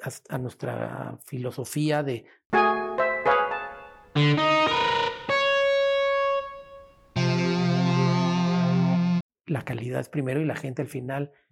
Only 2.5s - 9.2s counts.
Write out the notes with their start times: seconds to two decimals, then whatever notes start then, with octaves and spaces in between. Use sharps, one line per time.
2.53 A3 F#4 G#4 G#5
2.98 C5 E5
3.26 G#4 B4 C#5 F5
3.51 A5
4.16 D3
4.37 D#4
4.67 A#4 B4
5.30 C#5
7.16 C3 F3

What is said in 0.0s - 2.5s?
a nuestra filosofía de